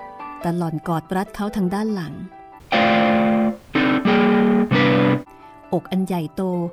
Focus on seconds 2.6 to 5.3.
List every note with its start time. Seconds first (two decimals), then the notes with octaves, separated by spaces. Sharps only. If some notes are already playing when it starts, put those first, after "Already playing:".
2.72 A3 F4 C5 D5 F5 G5
3.75 C4 D4 D#4 A4
4.05 G3 A#3 G#4 G5
4.71 C3 G3 B3 D4 B4